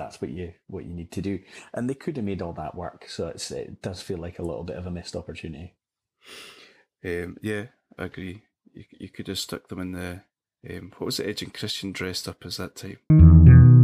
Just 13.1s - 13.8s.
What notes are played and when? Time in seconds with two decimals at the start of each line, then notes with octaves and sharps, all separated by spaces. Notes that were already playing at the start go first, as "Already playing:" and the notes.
Already playing: D#3
13.19 E2
13.46 B2